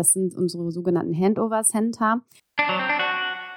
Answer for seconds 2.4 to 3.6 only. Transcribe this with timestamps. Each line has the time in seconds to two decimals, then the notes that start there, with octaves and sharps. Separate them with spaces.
2.59 D4
2.69 F#3
2.79 C4
2.89 D4
2.99 F#4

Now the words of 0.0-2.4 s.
Das sind unsere sogenannten Handover-Center.